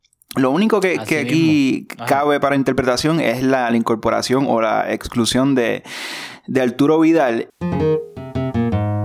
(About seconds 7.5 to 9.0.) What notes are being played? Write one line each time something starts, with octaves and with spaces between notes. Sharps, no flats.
F3
C#3
D#3
C3
C3
A#2
G#2